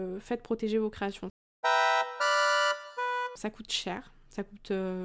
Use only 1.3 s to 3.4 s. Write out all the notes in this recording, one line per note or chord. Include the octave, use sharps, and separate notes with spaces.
B4 E5 G5 A#5
D5 B5 F6 F#6
B4